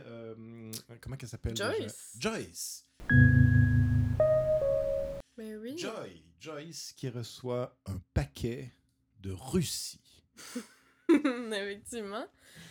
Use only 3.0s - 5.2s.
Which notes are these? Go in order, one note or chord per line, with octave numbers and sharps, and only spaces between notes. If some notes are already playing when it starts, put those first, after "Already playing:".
D#2 G#2 C3 B3 G#6
D#5
C#5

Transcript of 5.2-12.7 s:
Mais oui. Joy. Joyce qui reçoit un paquet de Russie. Effectivement.